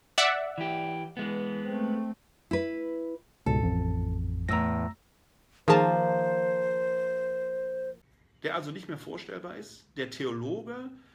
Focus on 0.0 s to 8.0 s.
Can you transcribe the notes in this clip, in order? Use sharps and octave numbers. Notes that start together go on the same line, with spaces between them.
D5 E5 F#5
E3 G4
E3 G#3 B3
A3 C4
E4 B4
C#2 G#2 B2 A4
A1 F2
E2 A2 A#5 E6 A#6
D#3 F3 A#3 G#4 C5 A5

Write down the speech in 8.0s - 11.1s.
der also nicht mehr vorstellbar ist? Der Theologe